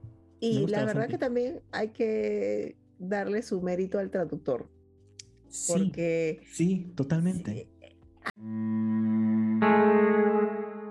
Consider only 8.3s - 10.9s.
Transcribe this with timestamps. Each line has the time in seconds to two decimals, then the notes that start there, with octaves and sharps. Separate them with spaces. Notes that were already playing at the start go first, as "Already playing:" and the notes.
8.40 A2
9.62 G#3 A3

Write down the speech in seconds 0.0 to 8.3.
Y la verdad que también hay que darle su mérito al traductor. Sí, porque sí, totalmente.